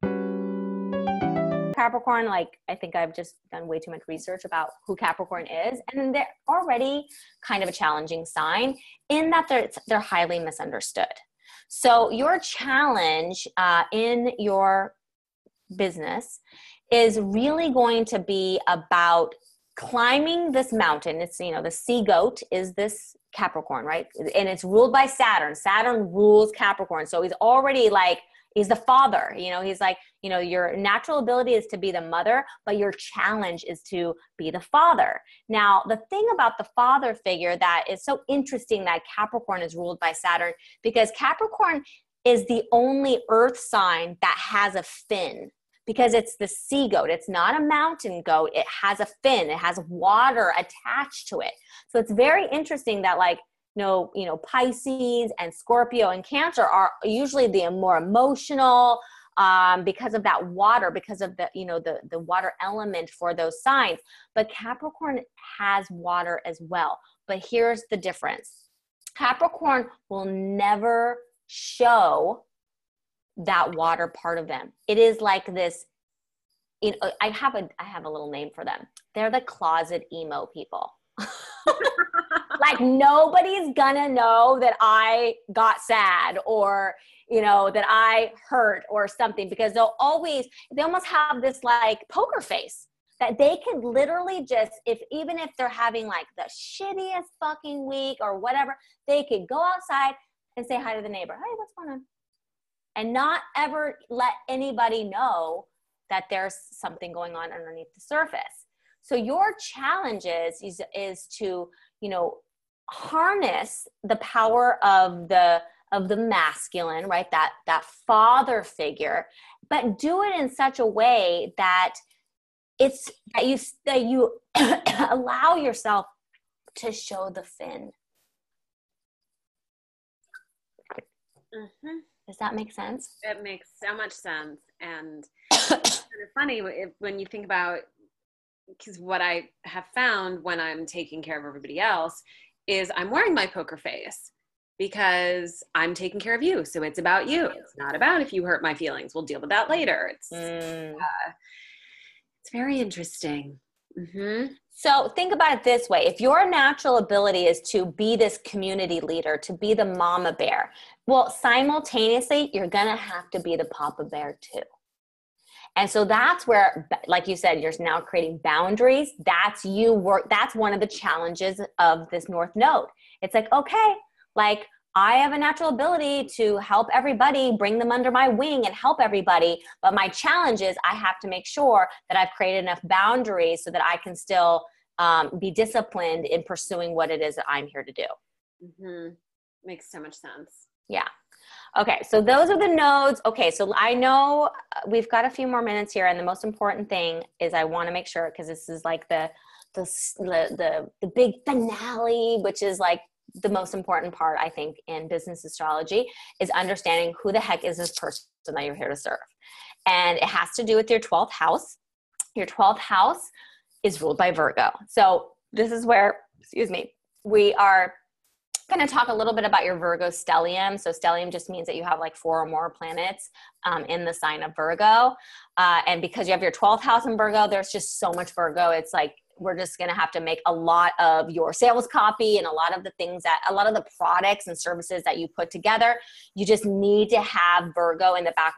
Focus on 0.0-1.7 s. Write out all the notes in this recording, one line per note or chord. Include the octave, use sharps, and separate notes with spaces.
G3 C#4 F#4 B4
C#5
G5
E3 G3 C#4 E4 G4 F#5
E5
D5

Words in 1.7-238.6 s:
capricorn like i think i've just done way too much research about who capricorn is and they're already kind of a challenging sign in that they're they're highly misunderstood so, your challenge uh, in your business is really going to be about climbing this mountain. It's, you know, the sea goat is this Capricorn, right? And it's ruled by Saturn. Saturn rules Capricorn. So, he's already like, he's the father you know he's like you know your natural ability is to be the mother but your challenge is to be the father now the thing about the father figure that is so interesting that capricorn is ruled by saturn because capricorn is the only earth sign that has a fin because it's the sea goat. It's not a mountain goat. It has a fin. It has water attached to it. So it's very interesting that like know, you know, Pisces and Scorpio and Cancer are usually the more emotional um, because of that water, because of the, you know, the, the water element for those signs. But Capricorn has water as well. But here's the difference Capricorn will never show that water part of them. It is like this you know, I have a I have a little name for them. They're the closet emo people. like nobody's gonna know that I got sad or you know that I hurt or something because they'll always they almost have this like poker face that they can literally just if even if they're having like the shittiest fucking week or whatever they could go outside and say hi to the neighbor hey what's going on and not ever let anybody know that there's something going on underneath the surface. So your challenge is, is, is to, you know, harness the power of the of the masculine right? That that father figure but do it in such a way that it's that you that you allow yourself to show the fin. Mm-hmm. Does that make sense it makes so much sense and it's kind of funny when you think about because what I have found when I'm taking care of everybody else is I'm wearing my poker face because I'm taking care of you. So it's about you. It's not about if you hurt my feelings. We'll deal with that later. It's mm. uh, it's very interesting. Mm-hmm. So think about it this way: if your natural ability is to be this community leader, to be the mama bear, well, simultaneously you're gonna have to be the papa bear too. And so that's where, like you said, you're now creating boundaries. That's you work. That's one of the challenges of this North Node. It's like, okay, like I have a natural ability to help everybody, bring them under my wing and help everybody. But my challenge is I have to make sure that I've created enough boundaries so that I can still um, be disciplined in pursuing what it is that I'm here to do. Mm-hmm. Makes so much sense. Yeah. Okay, so those are the nodes. Okay, so I know uh, we've got a few more minutes here, and the most important thing is I want to make sure because this is like the, the the the big finale, which is like the most important part I think in business astrology is understanding who the heck is this person that you're here to serve, and it has to do with your twelfth house. Your twelfth house is ruled by Virgo, so this is where excuse me we are going to talk a little bit about your Virgo stellium. So, stellium just means that you have like four or more planets um, in the sign of Virgo. Uh, and because you have your 12th house in Virgo, there's just so much Virgo. It's like we're just going to have to make a lot of your sales copy and a lot of the things that a lot of the products and services that you put together. You just need to have virgo in the back